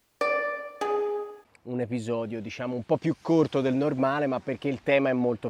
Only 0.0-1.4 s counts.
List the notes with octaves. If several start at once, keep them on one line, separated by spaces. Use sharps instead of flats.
D5
G#4